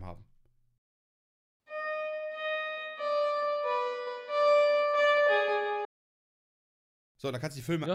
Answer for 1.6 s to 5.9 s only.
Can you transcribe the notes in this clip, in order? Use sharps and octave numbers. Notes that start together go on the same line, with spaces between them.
D#5
D#5
D5
B4
D5
D5
G#4